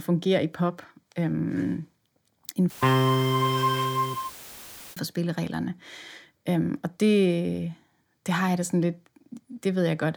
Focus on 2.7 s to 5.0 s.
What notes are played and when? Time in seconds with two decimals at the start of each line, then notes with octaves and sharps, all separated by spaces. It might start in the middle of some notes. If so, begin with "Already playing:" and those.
2.83 C3 C6